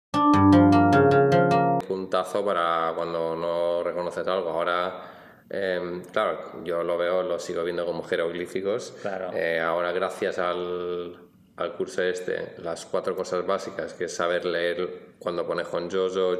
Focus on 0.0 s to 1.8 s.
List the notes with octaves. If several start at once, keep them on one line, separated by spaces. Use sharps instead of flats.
D4
G2
F3
A#3
C#3
C#3
F3
A#3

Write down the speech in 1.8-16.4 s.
puntazo para cuando no reconoces algo. Ahora, eh, claro, yo lo veo, lo sigo viendo como jeroglíficos. Claro. Eh, ahora, gracias al, al curso este, las cuatro cosas básicas, que es saber leer cuando pones Honjoso,